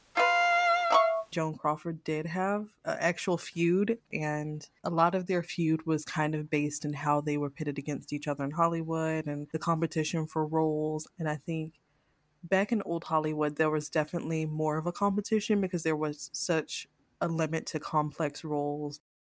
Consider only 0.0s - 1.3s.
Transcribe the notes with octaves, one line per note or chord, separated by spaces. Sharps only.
F4 B4 F5
E5 B5 C#6